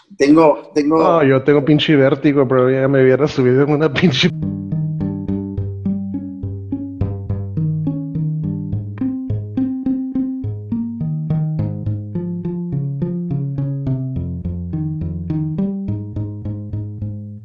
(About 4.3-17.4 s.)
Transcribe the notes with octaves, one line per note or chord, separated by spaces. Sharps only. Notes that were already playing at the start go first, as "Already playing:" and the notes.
Already playing: D#3
G2
D#3
G2
G2
G2
G3
C#4
G2
C#4
G2
G2
D#3
C#4
D#3
G2
G#2
C4
G#2
C4
C4
C4
G#2
A#3
D#3
D#3
G#2
G#2
F3
F3
C#3
F3
C#3
C#3
C3
F2
F2
D#3
F2
D#3
G3
G#2
G#2
G#2
G#2
G#2